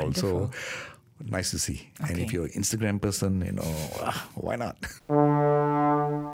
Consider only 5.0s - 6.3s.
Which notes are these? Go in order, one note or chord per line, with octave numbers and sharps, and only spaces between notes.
D3